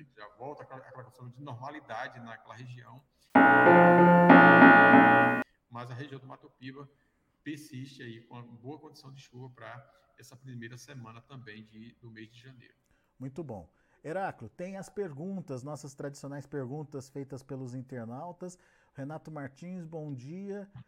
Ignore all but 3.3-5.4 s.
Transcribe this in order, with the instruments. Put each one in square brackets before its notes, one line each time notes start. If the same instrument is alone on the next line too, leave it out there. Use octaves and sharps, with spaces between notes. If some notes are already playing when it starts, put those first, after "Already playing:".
[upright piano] B1
F3
F3
B1
B1
B1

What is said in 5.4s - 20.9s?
mas a região do Mato Piba persiste aí com uma boa condição de chuva para essa primeira semana também de, do mês de janeiro. Muito bom. Heráclio, tem as perguntas, nossas tradicionais perguntas feitas pelos internautas. Renato Martins, bom dia.